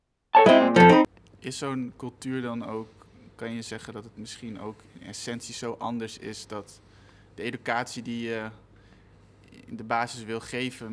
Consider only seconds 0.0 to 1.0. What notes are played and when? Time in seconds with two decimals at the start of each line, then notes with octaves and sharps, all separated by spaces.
0.35 A4 C#5 A5
0.46 G#3 C4 E4 D#5
0.61 A#2
0.76 F2 F3 A4
0.89 C4 D#4 B5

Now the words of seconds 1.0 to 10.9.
Is zo'n cultuur dan ook, kan je zeggen dat het misschien ook in essentie zo anders is dat de educatie die je de basis wil geven.